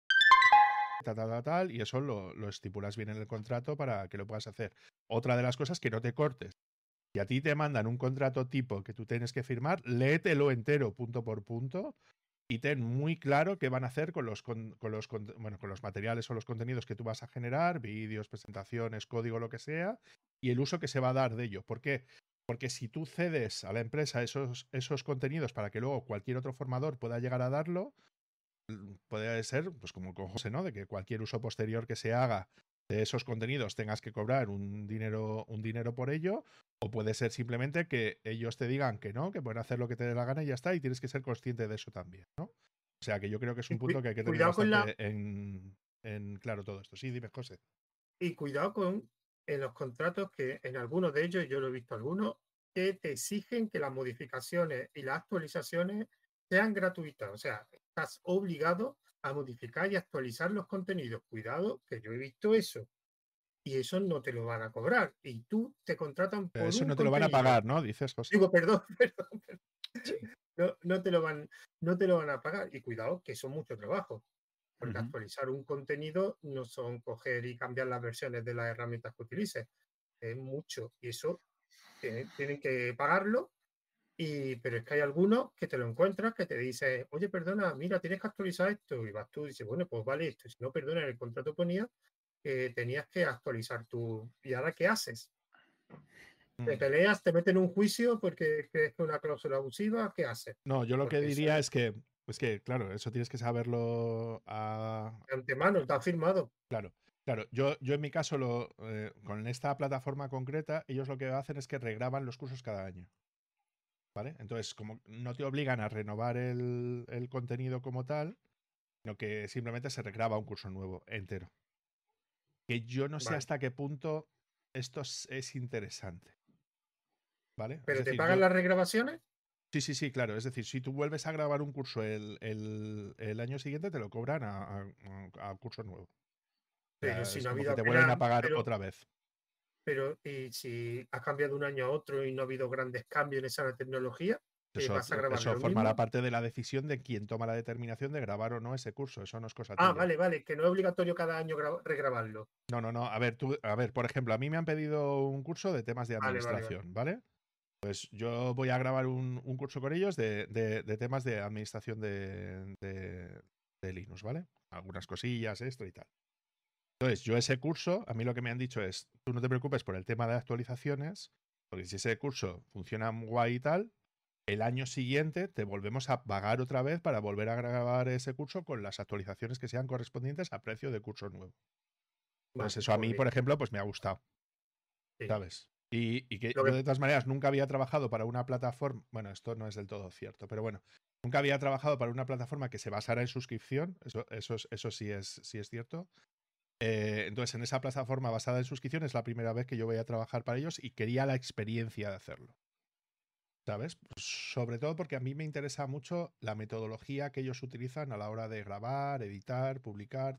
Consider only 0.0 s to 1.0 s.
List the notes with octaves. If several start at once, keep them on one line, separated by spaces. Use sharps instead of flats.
G6
A6
C6
B6
G#5